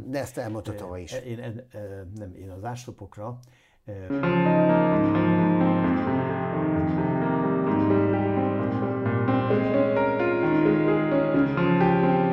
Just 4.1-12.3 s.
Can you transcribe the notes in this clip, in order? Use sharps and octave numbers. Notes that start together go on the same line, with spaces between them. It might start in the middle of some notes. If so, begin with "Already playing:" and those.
Already playing: C#3
F3
D#4
A#3
G#2
F3
G#2
C4
F2
C3
F2
D#3
F2
C3
A#3
G3
G#2
G3
G4
C4
A#2
G3
A#2
C4
G#3
C#4
A#4
F4
D#3
G#3
G#4
C#4
C#3
F3
G4
C4